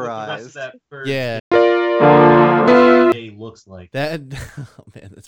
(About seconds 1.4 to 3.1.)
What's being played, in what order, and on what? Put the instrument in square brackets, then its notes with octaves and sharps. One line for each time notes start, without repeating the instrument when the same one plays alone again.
[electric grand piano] F4 A#4 D5
[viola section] D3 F3 A#3
[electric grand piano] B3 B4 [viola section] F4 E5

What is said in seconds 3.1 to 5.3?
day looks like. that oh man that's